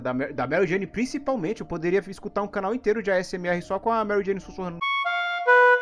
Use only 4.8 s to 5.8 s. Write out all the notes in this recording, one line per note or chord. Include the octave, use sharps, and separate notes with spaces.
C#6
F5
B4